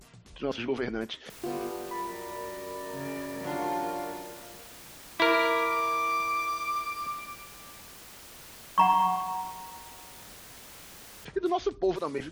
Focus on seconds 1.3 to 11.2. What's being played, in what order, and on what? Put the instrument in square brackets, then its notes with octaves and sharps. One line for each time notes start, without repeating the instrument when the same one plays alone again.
[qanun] G3 B3 G4 [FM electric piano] F4 [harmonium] A4
[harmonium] F#2 A#4 D5 [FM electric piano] B5
[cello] C#3
[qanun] F#3 D4 G4 [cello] F4
[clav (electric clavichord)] E4 A#4 [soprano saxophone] D6
[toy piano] F#5 A#5 C#6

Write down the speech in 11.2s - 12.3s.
E do nosso povo também, viu?